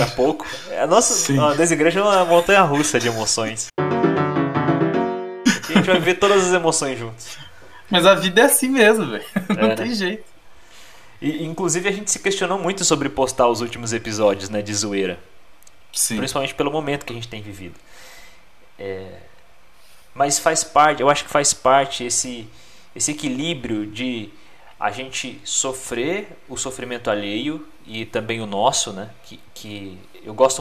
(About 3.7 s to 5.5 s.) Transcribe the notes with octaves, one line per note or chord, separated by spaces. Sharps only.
D3 F#3
F#3 A#3
E3 G3
D3 F#3
C#3 E3
B2 D3
C#3 E3
E3 G3
F#3 A#3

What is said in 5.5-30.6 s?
Aqui a gente vai ver todas as emoções juntos. Mas a vida é assim mesmo, velho. Não é, tem né? jeito. E, inclusive a gente se questionou muito sobre postar os últimos episódios né, de zoeira. Sim. Principalmente pelo momento que a gente tem vivido. É... Mas faz parte, eu acho que faz parte esse, esse equilíbrio de a gente sofrer o sofrimento alheio e também o nosso, né? Que, que eu gosto